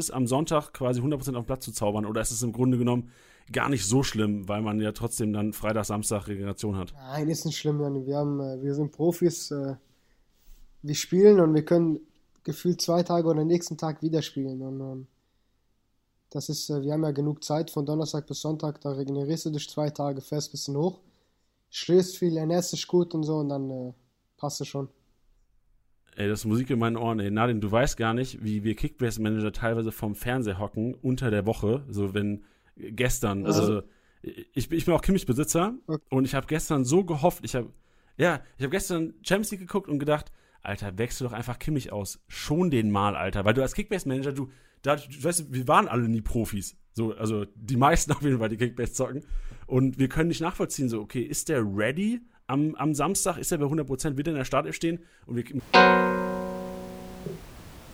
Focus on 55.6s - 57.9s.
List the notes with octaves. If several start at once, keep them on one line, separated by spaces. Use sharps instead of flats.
F#3 B3 A#4 C5 F#5